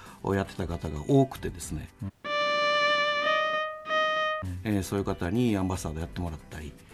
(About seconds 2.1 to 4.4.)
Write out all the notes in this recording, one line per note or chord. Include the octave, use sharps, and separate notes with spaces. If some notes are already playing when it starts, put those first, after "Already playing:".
D5
D#5
D#5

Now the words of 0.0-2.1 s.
をやってた方が多くてですね、